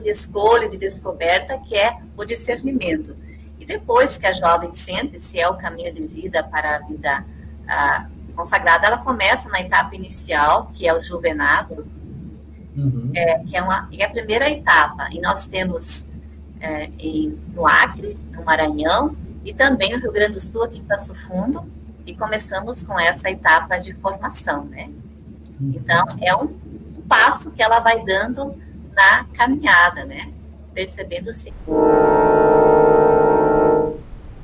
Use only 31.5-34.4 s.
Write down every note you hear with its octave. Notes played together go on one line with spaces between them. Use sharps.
G#1 D2 D#3 D#4 A4 A#4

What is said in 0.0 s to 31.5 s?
de escolha, de descoberta que é o discernimento. E depois que a jovem sente se é o caminho de vida para a vida a, consagrada, ela começa na etapa inicial, que é o juvenato, uhum. é, que é, uma, é a primeira etapa. E nós temos é, em, no Acre, no Maranhão, e também no Rio Grande do Sul, aqui em Passo Fundo, e começamos com essa etapa de formação, né? Uhum. Então, é um, um passo que ela vai dando na caminhada, né? Percebendo se